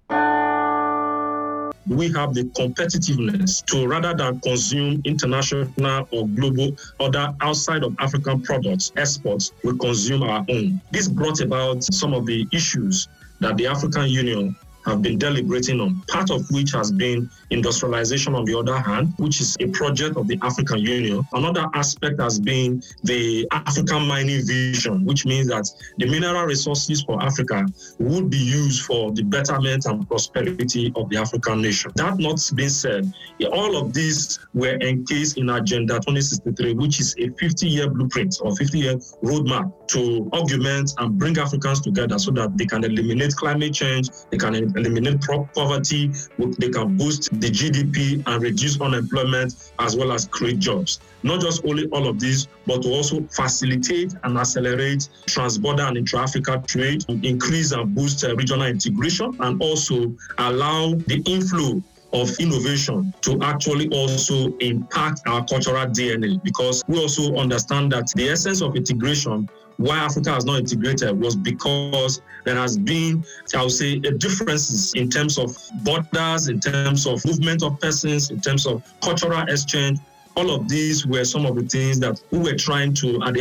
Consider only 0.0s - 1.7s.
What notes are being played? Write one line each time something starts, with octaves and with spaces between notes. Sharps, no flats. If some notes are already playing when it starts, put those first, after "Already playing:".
A2 D4 F#5 G#5